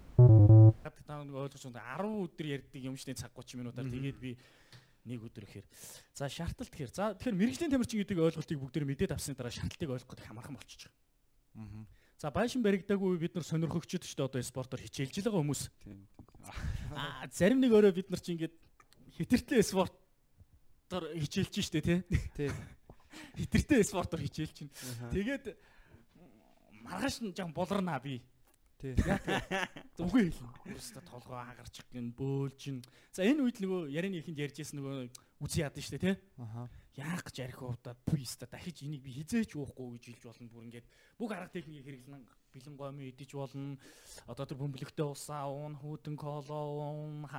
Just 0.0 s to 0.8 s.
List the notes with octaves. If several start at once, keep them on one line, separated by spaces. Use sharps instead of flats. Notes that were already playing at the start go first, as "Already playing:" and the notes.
B2
A2
G#2
A2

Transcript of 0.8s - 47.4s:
Яг та нэг ойлгож байгаа 10 өдөр ярьдаг юм шний цаг 30 минутаар тэгээд би нэг өдөр ихээр. За шаардлагат гэхээр. За тэгэхээр мэрэгжлийн тамирчин гэдэг ойлголтыг бүгдээр мэдээд авсны дараа шаардлагыг ойлгоход хамархан болчихж байгаа. За байшин баригдаагүй бид нар сонирхогчд ч одоо спортоор хичээлж байгаа хүмүүс. тийм. Аа зарим нэг өөрөө бид нар чи ингээд хитэртэй спортоор хичээлж штэ тий. Тий. Хитэртэй спортоор хичээлж чинь. Тэгээд маргааш нь жан буларнаа би. Тий. Үгүй хэлнэ. Өөрөөсөө толгоо хагарчих гин бөөлж. За энэ үед нөгөө ярианы ихэнд ярьжсэн нөгөө үзий яд нь штэ тий. Аха. Яах гэж арих удаа пүста дахиж энийг би хизээч уухгүй гэж хэлж болно бүр ингээд бүх арга техникийг хэрэглэн бэлэн гомь идэж болно одоо тэр бөмбөлөгтэй усаа уун хүүтэн коло уун